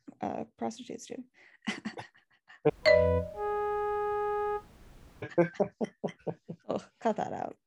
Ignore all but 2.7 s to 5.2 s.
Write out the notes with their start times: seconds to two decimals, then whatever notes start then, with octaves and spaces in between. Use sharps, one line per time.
2.86 F2 B4 D5 D#5
3.36 G#4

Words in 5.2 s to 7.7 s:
oh, cut that out.